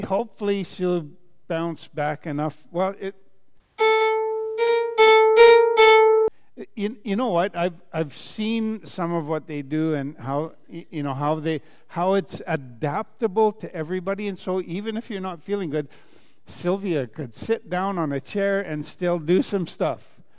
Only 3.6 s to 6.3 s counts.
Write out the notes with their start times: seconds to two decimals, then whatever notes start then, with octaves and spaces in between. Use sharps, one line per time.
3.79 A4
4.58 A#4
4.98 A4
5.37 A#4
5.77 A4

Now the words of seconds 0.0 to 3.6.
Hopefully, she'll bounce back enough. Well, it,